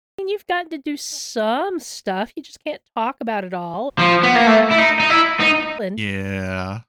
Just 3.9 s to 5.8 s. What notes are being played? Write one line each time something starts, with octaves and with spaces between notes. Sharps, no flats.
F3
B3
A#3
A3
E4
D#4
D#4
E4
D#4